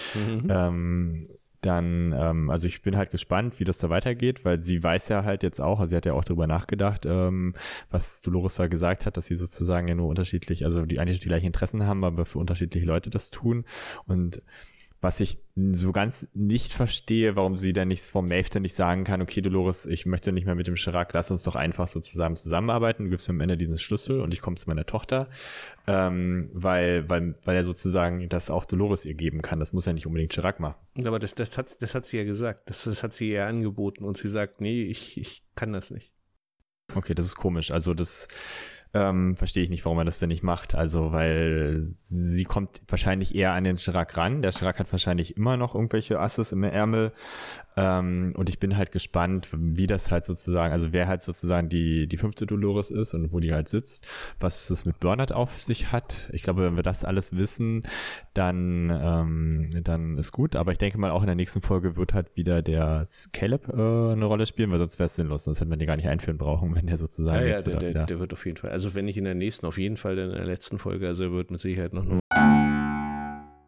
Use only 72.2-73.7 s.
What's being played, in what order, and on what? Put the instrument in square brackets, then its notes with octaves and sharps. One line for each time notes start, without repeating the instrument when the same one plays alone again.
[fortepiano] D2 F#5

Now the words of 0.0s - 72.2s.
Mhm. Ähm, dann, ähm, also ich bin halt gespannt, wie das da weitergeht, weil sie weiß ja halt jetzt auch, also sie hat ja auch darüber nachgedacht, ähm, was Dolores da gesagt hat, dass sie sozusagen ja nur unterschiedlich, also die eigentlich die gleichen Interessen haben, aber für unterschiedliche Leute das tun. Und was ich so ganz nicht verstehe, warum sie dann nichts vom Maeve nicht sagen kann, okay, Dolores, ich möchte nicht mehr mit dem Chirac, lass uns doch einfach so zusammen zusammenarbeiten, du gibst mir am Ende diesen Schlüssel und ich komme zu meiner Tochter, ähm, weil, weil, weil er sozusagen das auch Dolores ihr geben kann, das muss ja nicht unbedingt Chirac machen. Aber das, das, hat, das hat sie ja gesagt, das, das hat sie ja angeboten und sie sagt, nee, ich, ich kann das nicht. Okay, das ist komisch. Also das ähm, verstehe ich nicht, warum er das denn nicht macht. Also, weil sie kommt wahrscheinlich eher an den Chirac ran. Der Chirac hat wahrscheinlich immer noch irgendwelche Asses im Ärmel. Ähm, und ich bin halt gespannt, wie das halt sozusagen, also wer halt sozusagen die, die fünfte Dolores ist und wo die halt sitzt, was es mit Bernard auf sich hat. Ich glaube, wenn wir das alles wissen, dann, ähm, dann ist gut. Aber ich denke mal, auch in der nächsten Folge wird halt wieder der Caleb äh, eine Rolle spielen, weil sonst wäre es sinnlos, sonst hätte man die gar nicht einführen brauchen, wenn der sozusagen. Ja, ja der, der, der, wird auf jeden Fall, also wenn nicht in der nächsten, auf jeden Fall in der letzten Folge, also er wird mit Sicherheit noch eine mhm.